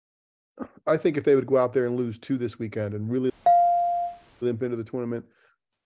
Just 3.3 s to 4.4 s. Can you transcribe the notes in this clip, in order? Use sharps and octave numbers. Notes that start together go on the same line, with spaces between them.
F5